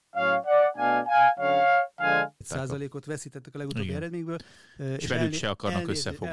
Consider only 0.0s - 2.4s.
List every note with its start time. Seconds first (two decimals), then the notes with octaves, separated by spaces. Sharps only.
0.14 A2 F#3 C#4 C#5 F5
0.45 D5 F#5
0.76 B2 A3 D4 F5 G#5
1.07 F5 G#5
1.38 D3 F#3 C#4 C#5 F5
2.00 D3 F3 G#3 D4 F5 G#5